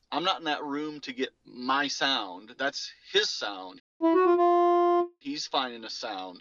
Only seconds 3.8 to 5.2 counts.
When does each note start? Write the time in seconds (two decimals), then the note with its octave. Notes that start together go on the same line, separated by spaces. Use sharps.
4.03 E4
4.15 F#4
4.26 F4
4.38 F4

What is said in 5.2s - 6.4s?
He's finding a sound.